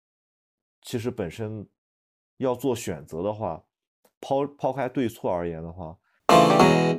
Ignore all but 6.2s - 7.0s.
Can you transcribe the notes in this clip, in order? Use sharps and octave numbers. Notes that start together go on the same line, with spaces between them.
C#3 E3 F3 A3 D4
G3
E2 B2 F#3 G#3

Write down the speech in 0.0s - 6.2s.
其实本身要做选择的话，抛抛开对错而言的话，